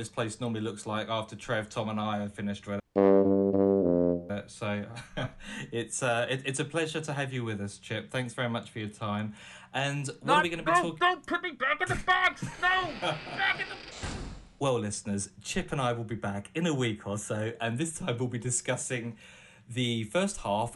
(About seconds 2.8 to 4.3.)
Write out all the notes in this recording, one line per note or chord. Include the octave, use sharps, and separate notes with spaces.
G2
G2
G2
F2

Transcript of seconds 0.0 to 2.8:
this place normally looks like after Trev, Tom, and I have finished with